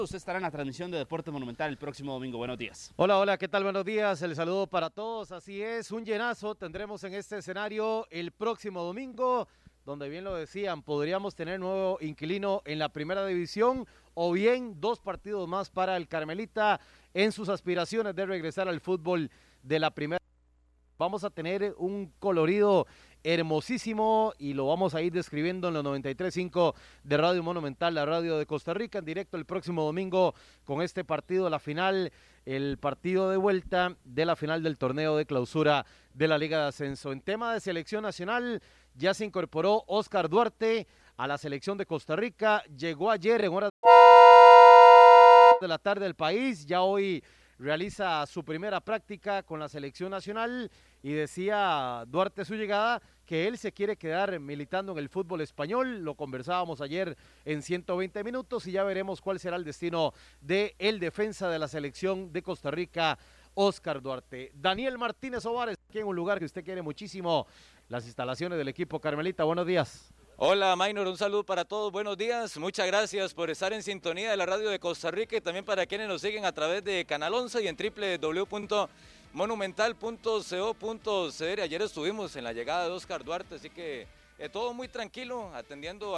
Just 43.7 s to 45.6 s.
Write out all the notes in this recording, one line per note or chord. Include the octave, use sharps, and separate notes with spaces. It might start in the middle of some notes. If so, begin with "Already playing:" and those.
B4 F5 A#5